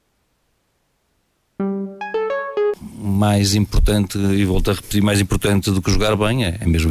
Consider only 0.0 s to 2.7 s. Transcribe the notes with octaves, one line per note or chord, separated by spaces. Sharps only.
G3
G#5
A4
C#5
G#4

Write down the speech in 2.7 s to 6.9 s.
mais importante, e volto a repetir, mais importante do que jogar bem é, é mesmo